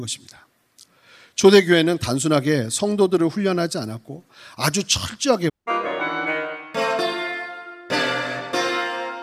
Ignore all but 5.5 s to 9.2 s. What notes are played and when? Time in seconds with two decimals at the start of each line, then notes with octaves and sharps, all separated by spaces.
5.68 G3 A#3 D#4 F4 B4
5.84 F#2 A#2 D#3 C#5 D5
5.98 D#3 E3 D4 F#5
6.26 D#3
6.74 A3 C4
6.99 F4
7.90 B2 A#3 D4
8.53 A#3 C4 F4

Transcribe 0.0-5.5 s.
것입니다. 초대교회는 단순하게 성도들을 훈련하지 않았고 아주 철저하게